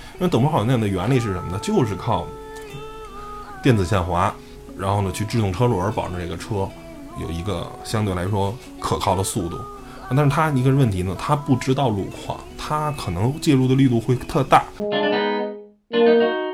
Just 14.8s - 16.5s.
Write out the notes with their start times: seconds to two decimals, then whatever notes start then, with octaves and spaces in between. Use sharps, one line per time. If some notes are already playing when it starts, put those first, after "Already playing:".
Already playing: G#3
14.92 D4 F4
15.03 D4
15.12 B3 D#4
15.93 A#3 D4 F4
16.06 B3 D#4
16.20 D#4 F#4